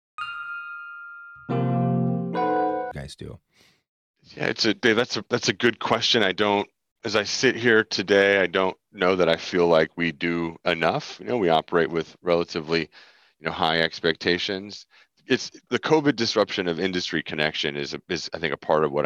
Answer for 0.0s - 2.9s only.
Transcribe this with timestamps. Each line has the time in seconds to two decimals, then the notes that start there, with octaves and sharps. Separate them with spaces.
0.18 D#6 F6
1.49 C3 F3 A#3 F4 G4
2.33 D#4 A4 B4 C5 F#5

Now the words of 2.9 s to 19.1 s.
guys do? Yeah, it's a. That's a that's a good question. I don't, as I sit here today, I don't know that I feel like we do enough. You know, we operate with relatively, you know, high expectations. It's the COVID disruption of industry connection is is I think a part of what